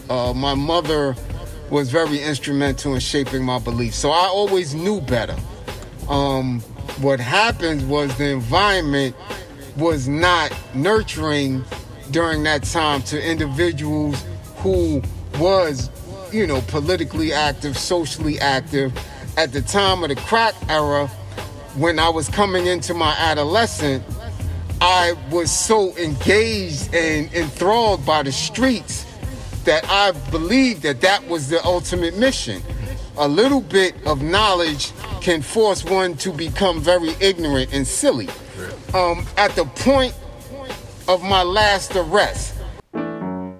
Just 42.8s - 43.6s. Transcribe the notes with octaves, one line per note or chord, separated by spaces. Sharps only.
E3 A3 D4
F#2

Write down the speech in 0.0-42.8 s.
Uh, my mother was very instrumental in shaping my beliefs. So I always knew better. Um, what happened was the environment was not nurturing during that time to individuals who was, you know, politically active, socially active. At the time of the crack era, when I was coming into my adolescent, I was so engaged and enthralled by the streets that I believed that that was the ultimate mission. A little bit of knowledge can force one to become very ignorant and silly. Um, at the point of my last arrest,